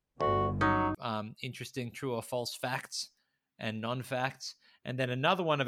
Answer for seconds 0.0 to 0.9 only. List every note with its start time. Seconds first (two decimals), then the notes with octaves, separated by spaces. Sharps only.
0.21 G1 D2 G2 D3 F#4
0.61 F#3 C#4 D#4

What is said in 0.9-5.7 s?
um interesting true or false facts and non-facts. And then another one of